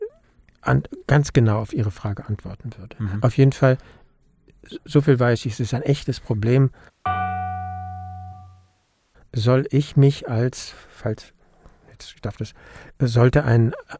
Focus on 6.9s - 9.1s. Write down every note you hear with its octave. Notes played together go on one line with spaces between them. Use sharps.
F#2 F#5 D6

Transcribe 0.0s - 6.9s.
an, ganz genau auf Ihre Frage antworten würde. Mhm. Auf jeden Fall, so viel weiß ich, es ist ein echtes Problem.